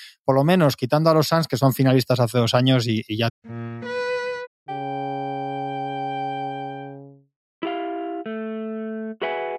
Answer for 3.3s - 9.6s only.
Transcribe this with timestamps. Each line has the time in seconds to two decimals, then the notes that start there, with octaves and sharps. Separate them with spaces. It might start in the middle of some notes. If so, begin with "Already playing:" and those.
3.46 A#2
3.85 B4
4.69 C#3 G5
7.63 E4 G4 F5
8.26 A3
9.22 F#4 G#4 B4 E5 F#5 G#5